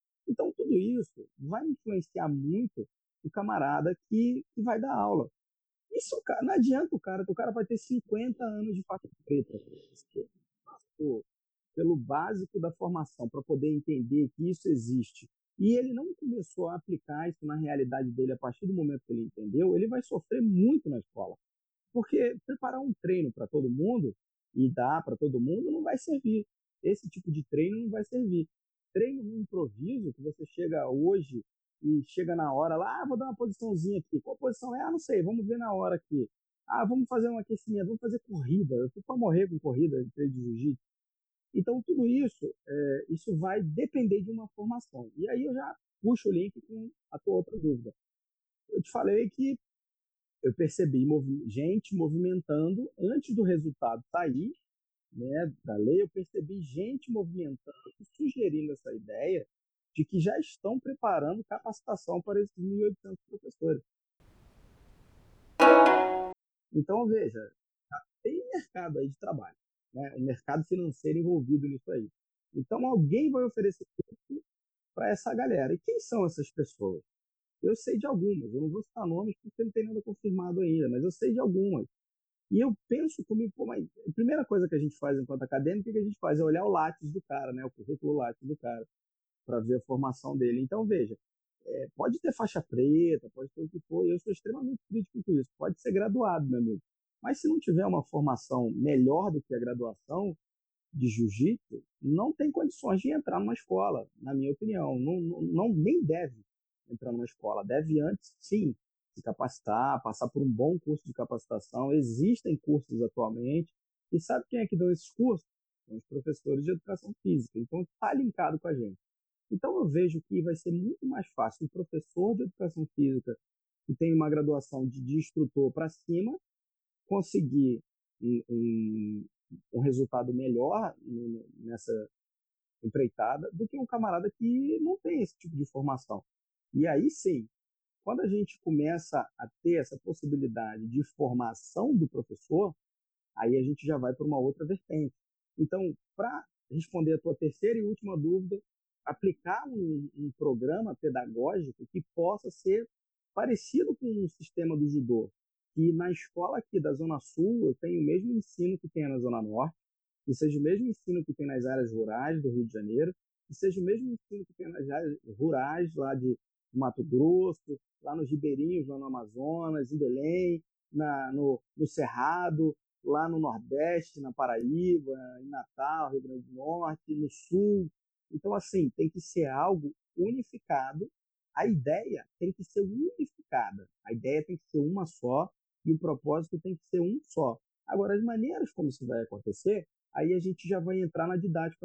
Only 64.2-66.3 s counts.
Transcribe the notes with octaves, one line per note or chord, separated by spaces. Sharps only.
E3 C#4 D#4
F#3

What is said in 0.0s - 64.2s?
Então, tudo isso vai influenciar muito o camarada que, que vai dar aula. Isso não adianta o cara, o cara vai ter 50 anos de faixa preta. Passou pelo básico da formação para poder entender que isso existe. E ele não começou a aplicar isso na realidade dele a partir do momento que ele entendeu, ele vai sofrer muito na escola. Porque preparar um treino para todo mundo e dá para todo mundo, não vai servir. Esse tipo de treino não vai servir. Treino no improviso, que você chega hoje e chega na hora lá, ah, vou dar uma posiçãozinha aqui. Qual posição é? Ah, não sei, vamos ver na hora aqui. Ah, vamos fazer um aquecimento, vamos fazer corrida. Eu fui para morrer com corrida treino de jiu-jitsu. Então, tudo isso, é, isso vai depender de uma formação. E aí eu já puxo o link com a tua outra dúvida. Eu te falei que eu percebi movi gente movimentando antes do resultado sair né, da lei, eu percebi gente movimentando, sugerindo essa ideia de que já estão preparando capacitação para esses 1.800 professores.